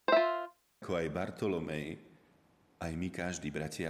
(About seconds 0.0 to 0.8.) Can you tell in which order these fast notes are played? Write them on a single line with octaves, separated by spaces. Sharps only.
C5 E5 F4